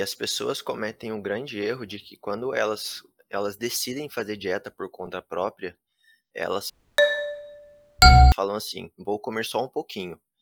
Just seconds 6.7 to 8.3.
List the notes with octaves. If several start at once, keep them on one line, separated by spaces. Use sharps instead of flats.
D5
C2 B2 F#5 F6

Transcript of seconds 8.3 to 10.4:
falam assim: vou comer só um pouquinho.